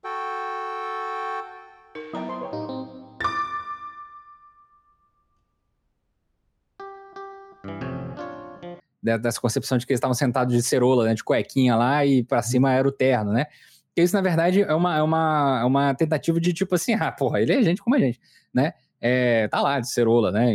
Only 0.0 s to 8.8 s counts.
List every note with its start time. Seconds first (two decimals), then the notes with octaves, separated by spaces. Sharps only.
0.04 F#4 A4 G5
1.95 D#4 A#4
2.13 F#3 B3 E4 D5 G5 A#5
2.29 C5 A5 C6
2.41 G#4 B4 C#5 G5
2.53 A2 D#4 G4 F5
2.69 C4
3.20 D6 A6
6.80 G4
7.16 G4
7.64 G2 E3
7.81 A1 F2 C3 C#4 G5 G#5
8.17 D4 F4 C#5
8.63 F3